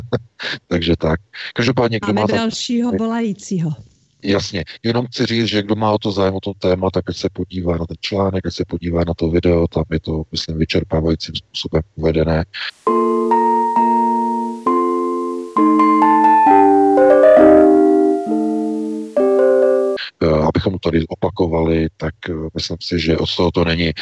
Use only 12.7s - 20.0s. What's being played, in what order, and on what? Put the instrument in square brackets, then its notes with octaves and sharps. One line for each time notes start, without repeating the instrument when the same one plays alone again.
[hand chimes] A#3 F4 A4 C6
A#5
A#3 F4 A4 A#5
C4 F4 A4 C6
A3 D#4 A4 C6
C6
A5
A5
D4 G4 G5
C5
D5
D#5
C4 D#4 G4 F5
A3 D#4 A4
C4 G4 D5
C5
D5